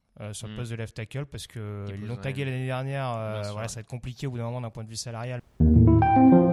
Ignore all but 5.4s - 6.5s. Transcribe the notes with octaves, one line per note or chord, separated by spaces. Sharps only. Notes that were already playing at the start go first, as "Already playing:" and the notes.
D#2
A2
E4
G5
C4
F3